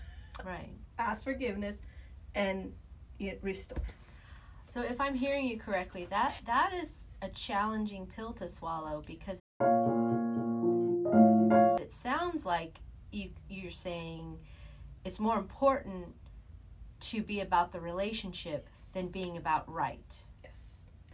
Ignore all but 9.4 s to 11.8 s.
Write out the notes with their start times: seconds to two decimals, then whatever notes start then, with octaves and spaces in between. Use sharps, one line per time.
9.60 A#2 C#5 F5
9.86 A#2
10.11 A#2
10.36 A#2
10.63 F3
10.88 F3
11.05 D#5
11.12 A2 C#5 F5
11.38 F3
11.50 C#5 F5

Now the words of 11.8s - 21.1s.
it sounds like you you're saying it's more important to be about the relationship than being about right. yes.